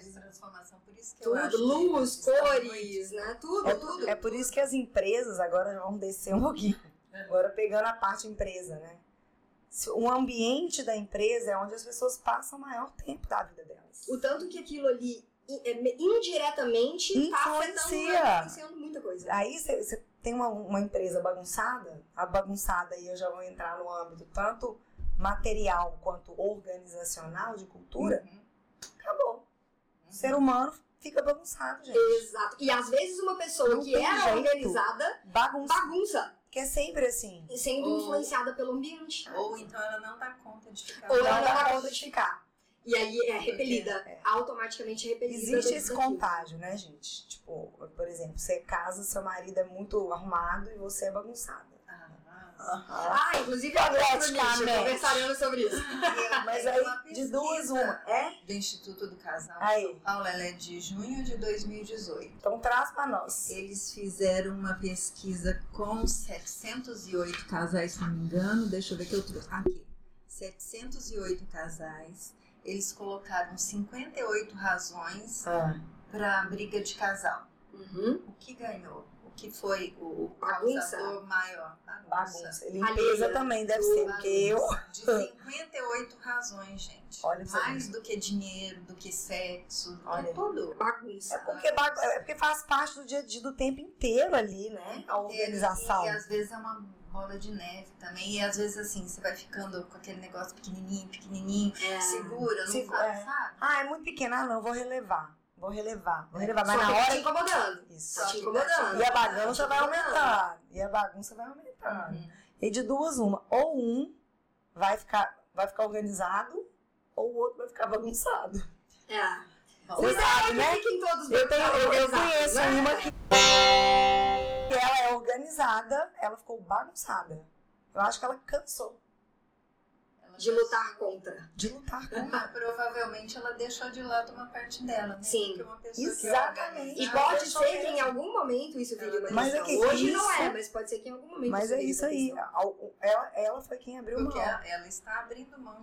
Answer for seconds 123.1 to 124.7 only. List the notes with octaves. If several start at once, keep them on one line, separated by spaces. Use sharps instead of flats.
G3 C4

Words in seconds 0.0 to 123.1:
de transformação. Por isso que eu acho Tudo, que luz, está cores, né? Tudo, É, tudo. é por isso que as empresas agora vão descer um pouquinho. Agora pegando a parte empresa, né? O ambiente da empresa é onde as pessoas passam o maior tempo da vida delas. O tanto que aquilo ali é, me- indiretamente está afetando, Influencia. influenciando muita coisa. Aí você tem uma, uma empresa bagunçada, a bagunçada aí eu já vou entrar no âmbito tanto material quanto organizacional de cultura, Uhum. acabou. O ser humano fica bagunçado, gente. Exato. E às vezes uma pessoa Não que era jeito. organizada Bagunça. bagunça, Que é sempre assim. sendo Ou- influenciada pelo ambiente. Ou então ela não dá conta de ficar. Ou Não ela dá não- conta de ficar. E aí é repelida, É. automaticamente repelida. Existe esse daquilo. contágio, né, gente? Tipo, por exemplo, você casa, seu marido é muito arrumado e você é bagunçada. Ah, Ah, inclusive eu Hipoteticamente. conversaremos sobre isso. Mas aí, de duas, uma. É? Do Instituto do Casal Aí. São Paulo, ela é de junho de 2018. Então traz pra nós. Eles fizeram uma pesquisa com 708 casais, se não me engano. Deixa eu ver que eu trouxe. Aqui. 708 casais. Eles colocaram 58 razões Ah, para briga de casal. Uhum. O que ganhou? O que foi o Bagunça. causador maior? bagunça. Alheia. Limpeza também deve ser, porque eu. De 58 razões, gente. Olha Mais do que dinheiro, do que sexo, Olha. tudo. É Bagunça. porque, bagu- é porque faz parte do dia a dia do tempo inteiro ali, né? A organização. E, às vezes é uma bola de neve também. E às vezes assim, você vai ficando com aquele negócio pequenininho, pequenininho, É. segura, não sabe, é. sabe? Ah, é muito pequena, ah, não, vou relevar. Vou relevar, vou relevar. Mas Só na que tá te hora. incomodando. Isso. Tá te que incomodando. E a bagunça vai Tá incomodando. aumentando. E a bagunça vai aumentando. Uhum. E de duas, uma. Ou um vai ficar, vai ficar organizado, ou o outro vai ficar bagunçado. É. O ideal é que né? fiquem todos Eu, tenho, eu, eu conheço né? uma que